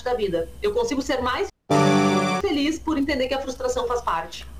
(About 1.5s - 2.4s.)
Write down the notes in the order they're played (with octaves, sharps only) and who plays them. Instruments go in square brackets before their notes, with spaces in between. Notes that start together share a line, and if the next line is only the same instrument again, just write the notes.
[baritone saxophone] G2 [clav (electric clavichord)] D3 [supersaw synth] F#3 D6